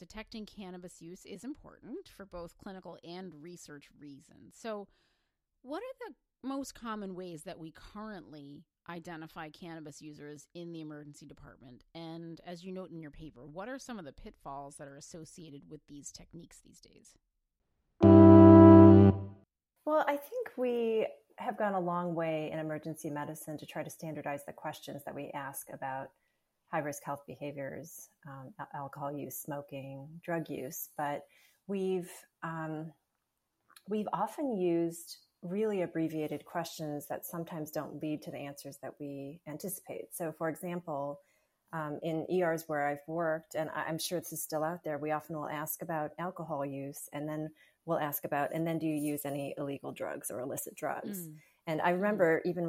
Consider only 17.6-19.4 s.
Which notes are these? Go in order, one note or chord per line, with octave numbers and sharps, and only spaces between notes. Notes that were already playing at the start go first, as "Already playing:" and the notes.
G2 E4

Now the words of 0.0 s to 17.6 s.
detecting cannabis use is important for both clinical and research reasons. So, what are the most common ways that we currently identify cannabis users in the emergency department? And as you note in your paper, what are some of the pitfalls that are associated with these techniques these days?